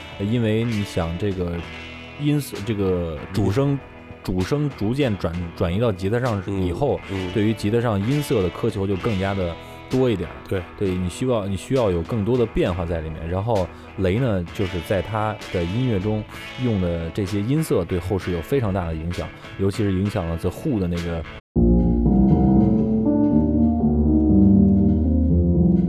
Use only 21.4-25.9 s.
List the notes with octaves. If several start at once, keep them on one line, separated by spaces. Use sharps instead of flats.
A#1
A#1
C2
C2
A2
A2
D4
D#2
A#3
D2
D#4
G2
D#2
D#2
C4
F2
C2